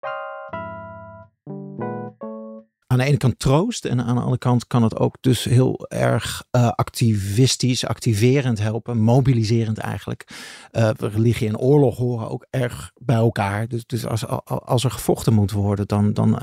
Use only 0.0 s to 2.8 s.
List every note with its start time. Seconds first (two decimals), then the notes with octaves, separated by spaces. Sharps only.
0.03 C#5 D#5 G5 C6 D#6 F6
0.53 F2 G#2 E5 B5 F6
1.47 D3 G3
1.79 A#2 D#3 G#3 B4 F#5
2.21 A3 C#5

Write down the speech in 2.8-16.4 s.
aan de ene kant troost en aan de andere kant kan het ook dus heel erg uh, activistisch, activerend helpen, mobiliserend eigenlijk. Uh, religie en oorlog horen ook erg bij elkaar. Dus, dus als, als er gevochten moet worden, dan, dan